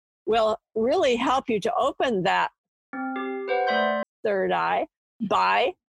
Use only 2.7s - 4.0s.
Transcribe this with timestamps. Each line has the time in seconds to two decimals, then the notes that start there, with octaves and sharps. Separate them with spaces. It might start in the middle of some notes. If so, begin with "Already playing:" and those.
2.93 C4
3.16 G4
3.48 B4 C5 F#5
3.67 A3 D5 E5 C6 G6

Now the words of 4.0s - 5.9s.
third eye by